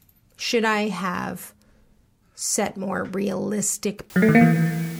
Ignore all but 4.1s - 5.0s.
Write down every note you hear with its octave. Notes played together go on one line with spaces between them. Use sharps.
F#3
A3
D#3
A#3
E3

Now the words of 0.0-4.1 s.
should I have set more realistic